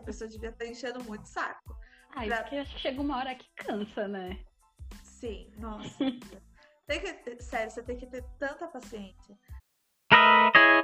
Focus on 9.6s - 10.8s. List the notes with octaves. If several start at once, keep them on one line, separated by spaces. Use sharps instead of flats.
A3 A#4 B4 D#5 E5
E4 G#4 C#5 D#5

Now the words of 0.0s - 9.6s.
A pessoa devia estar enchendo muito saco. Ai, pra... porque chega uma hora que cansa, né? Sim, nossa. tem que ter, sério, você tem que ter tanta paciência.